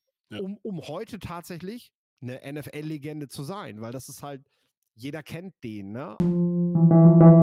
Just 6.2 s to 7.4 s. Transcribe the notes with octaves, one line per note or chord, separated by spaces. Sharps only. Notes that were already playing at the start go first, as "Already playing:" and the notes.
Already playing: F3
E3
E3
F3
E3